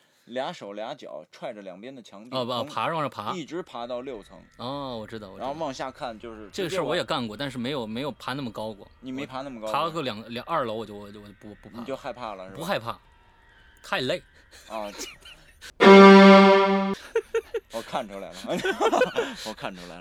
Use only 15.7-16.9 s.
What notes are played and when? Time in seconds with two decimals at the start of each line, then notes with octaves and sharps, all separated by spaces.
15.82 G3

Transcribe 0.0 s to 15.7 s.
俩手俩脚踹着两边的墙壁，哦不，从爬往上爬。一直爬到六层，哦，我知道，我知道。然后往下看就是这个事儿我也干过，但是没有没有爬那么高过。你没爬那么高，爬个两两二楼我就我就我就不不怕你，就害怕了是吧？不害怕，太累啊，